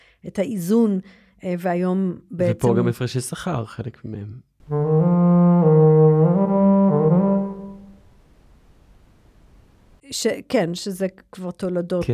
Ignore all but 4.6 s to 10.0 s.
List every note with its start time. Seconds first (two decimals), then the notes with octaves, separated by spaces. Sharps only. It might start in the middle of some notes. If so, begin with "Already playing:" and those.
4.69 D3
4.84 D#3
5.00 F3
5.63 D#3
6.25 F3
6.35 G3
6.46 G3
6.91 D3
6.99 D#3
7.09 F3
7.20 G3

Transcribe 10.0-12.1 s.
ש, כן, שזה כבר תולדות כן.